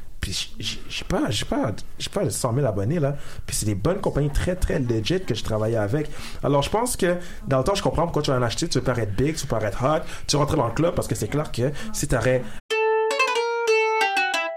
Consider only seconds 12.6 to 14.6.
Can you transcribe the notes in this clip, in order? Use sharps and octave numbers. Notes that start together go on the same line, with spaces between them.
A4
C#5
C5
B4
A#4
A4
G4
F#4
E4